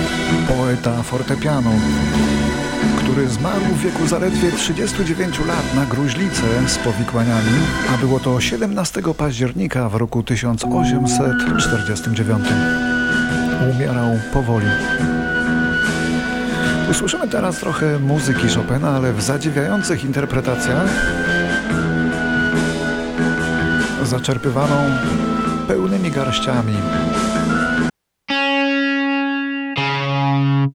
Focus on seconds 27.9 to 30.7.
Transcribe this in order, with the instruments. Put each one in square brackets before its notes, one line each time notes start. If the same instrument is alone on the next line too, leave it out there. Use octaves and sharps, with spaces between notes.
[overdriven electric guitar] C#4
C#3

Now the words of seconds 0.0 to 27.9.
poeta fortepianu, który zmarł w wieku zaledwie 39 lat na gruźlicę z powikłaniami, a było to 17 października w roku 1849. Umierał powoli. Usłyszymy teraz trochę muzyki Chopina, ale w zadziwiających interpretacjach zaczerpywaną pełnymi garściami